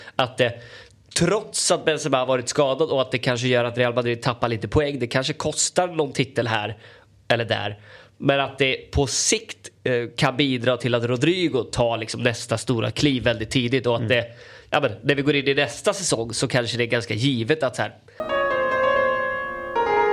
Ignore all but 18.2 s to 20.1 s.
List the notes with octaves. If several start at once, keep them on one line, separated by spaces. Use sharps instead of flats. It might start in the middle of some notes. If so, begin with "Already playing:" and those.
Already playing: A#2 D#5
C#5
C5
C5
C#5
C5
A#4
G#4
A#4